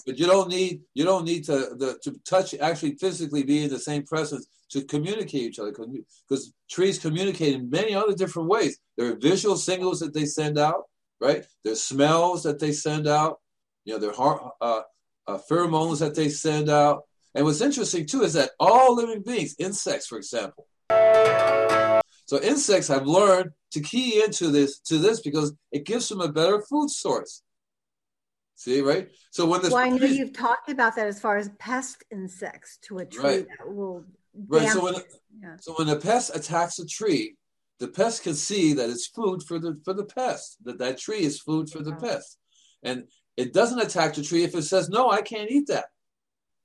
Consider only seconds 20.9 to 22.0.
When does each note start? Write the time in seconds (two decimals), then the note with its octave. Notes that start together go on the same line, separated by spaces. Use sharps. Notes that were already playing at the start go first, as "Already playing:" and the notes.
Already playing: A2 F#3 A3
21.14 A4
21.25 A2 F#3 A3 B4
21.39 D4
21.47 C#4
21.69 A2 F#3 A3 E4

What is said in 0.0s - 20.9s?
But you don't need you don't need to the, to touch actually physically be in the same presence to communicate each other because trees communicate in many other different ways. There are visual signals that they send out, right? There's smells that they send out you know, their heart, uh, uh, pheromones that they send out. And what's interesting too is that all living beings, insects, for example,